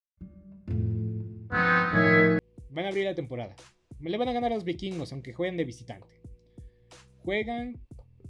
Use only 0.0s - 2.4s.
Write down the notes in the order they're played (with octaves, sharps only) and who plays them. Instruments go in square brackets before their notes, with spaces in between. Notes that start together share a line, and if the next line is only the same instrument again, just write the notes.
[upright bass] G3
F2 A2
[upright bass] G2 F3 [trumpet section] B3 C4 D#4
[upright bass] A2 F3 [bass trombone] D#3 [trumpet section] C#5 E5 G#5